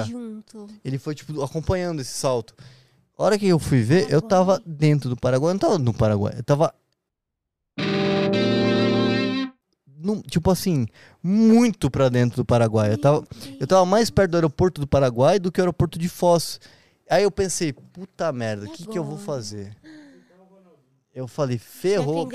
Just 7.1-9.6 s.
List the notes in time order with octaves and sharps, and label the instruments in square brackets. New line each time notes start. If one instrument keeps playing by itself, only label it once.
[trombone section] A2 G3 [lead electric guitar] D#3 D4
[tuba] A#2 [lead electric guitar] C4